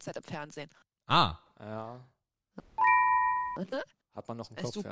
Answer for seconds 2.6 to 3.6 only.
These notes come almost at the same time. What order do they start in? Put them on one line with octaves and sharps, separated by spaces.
A5 B5 A#6 D7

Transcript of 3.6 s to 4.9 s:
hat man noch im Ist Kopf, super.